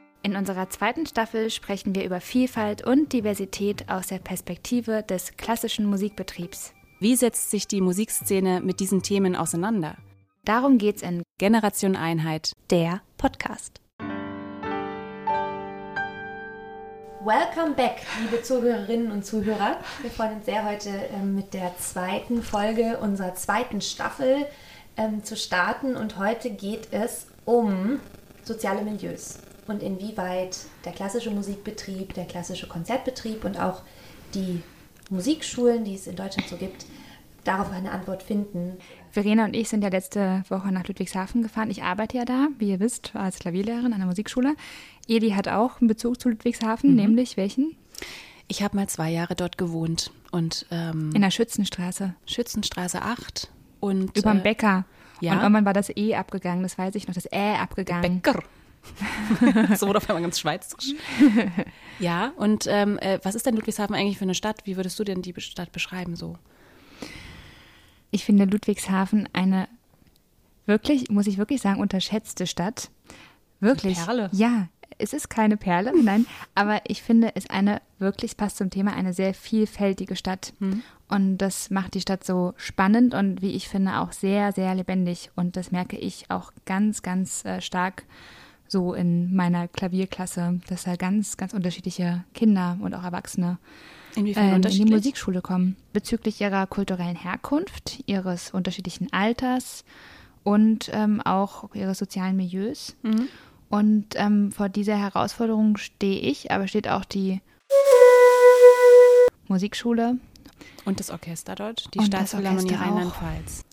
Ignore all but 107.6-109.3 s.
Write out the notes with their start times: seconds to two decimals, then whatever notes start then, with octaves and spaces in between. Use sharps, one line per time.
107.71 C#5
107.85 C#5
107.92 B4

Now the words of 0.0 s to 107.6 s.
In unserer zweiten Staffel sprechen wir über Vielfalt und Diversität aus der Perspektive des klassischen Musikbetriebs. Wie setzt sich die Musikszene mit diesen Themen auseinander? Darum geht's in Generation Einheit, der Podcast. Welcome back, liebe Zuhörerinnen und Zuhörer. Wir freuen uns sehr, heute ähm, mit der zweiten Folge unserer zweiten Staffel ähm, zu starten. Und heute geht es um soziale Milieus und inwieweit der klassische Musikbetrieb, der klassische Konzertbetrieb und auch die Musikschulen, die es in Deutschland so gibt, darauf eine Antwort finden. Verena und ich sind ja letzte Woche nach Ludwigshafen gefahren. Ich arbeite ja da, wie ihr wisst, als Klavierlehrerin an der Musikschule. Edi hat auch einen Bezug zu Ludwigshafen, mhm. nämlich welchen? Ich habe mal zwei Jahre dort gewohnt und ähm, in der Schützenstraße. Schützenstraße 8 und überm äh, Bäcker. Ja. Und irgendwann war das E abgegangen, das weiß ich noch, das Ä abgegangen. Bäcker. so wurde auf einmal ganz schweizerisch. ja, und ähm, äh, was ist denn Ludwigshafen eigentlich für eine Stadt? Wie würdest du denn die Stadt beschreiben so? Ich finde Ludwigshafen eine wirklich, muss ich wirklich sagen, unterschätzte Stadt. Wirklich. Eine Perle. Ja, es ist keine Perle, nein, aber ich finde es eine wirklich, passt zum Thema, eine sehr vielfältige Stadt. Mhm. Und das macht die Stadt so spannend und wie ich finde auch sehr, sehr lebendig. Und das merke ich auch ganz, ganz äh, stark so in meiner Klavierklasse, dass da ganz, ganz unterschiedliche Kinder und auch Erwachsene Inwiefern ähm, in die Musikschule kommen. Bezüglich ihrer kulturellen Herkunft, ihres unterschiedlichen Alters und ähm, auch ihres sozialen Milieus. Mhm. Und ähm, vor dieser Herausforderung stehe ich, aber steht auch die